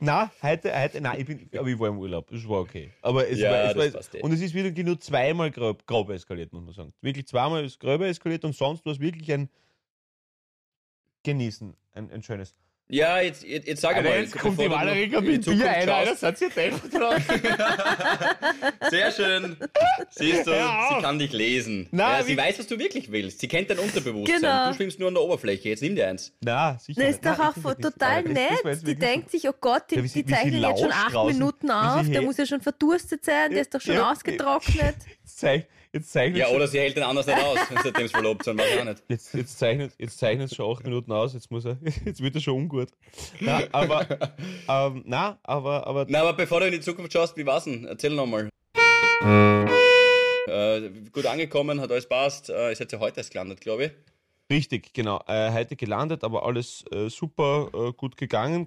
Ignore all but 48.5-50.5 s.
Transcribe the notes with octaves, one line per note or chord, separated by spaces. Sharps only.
A#4
G#2
B4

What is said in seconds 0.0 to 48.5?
Nein, heute, heute, nein, ich bin, aber ich war im Urlaub, das war okay. Aber es Ja, war, es das war, passt eh. und es ist wieder nur zweimal grob, grob eskaliert, muss man sagen. Wirklich zweimal ist grob eskaliert und sonst war es wirklich ein Genießen, ein, ein schönes. Ja, jetzt, jetzt, jetzt sag Alter, mal. jetzt kommt die Valerie mit Bier ein. Alter, seid ihr deppert drauf? Sehr schön. Siehst du, auf. sie kann dich lesen. Na, ja, sie weiß, was du wirklich willst. Sie kennt dein Unterbewusstsein. Genau. Du schwimmst nur an der Oberfläche. Jetzt nimm dir eins. Nein, sicher Das ist doch auch nicht. total nett. Die wirklich denkt sich, oh Gott, die, Ja, sie- die sie zeichnen jetzt schon acht draußen, Minuten sie auf, der muss ja schon verdurstet sein, der ist doch schon Ja, ausgetrocknet. Jetzt zeig- Jetzt zeichnet Ja, oder sie hält den anders nicht aus, seitdem sie verlobt sind. Weiß ich auch nicht. Jetzt, jetzt zeichnet jetzt zeichnet es schon acht Minuten aus, jetzt muss er, jetzt wird er schon ungut. Na, aber, ähm, na, aber, aber, Na, aber bevor du in die Zukunft schaust, wie war's denn? Erzähl nochmal.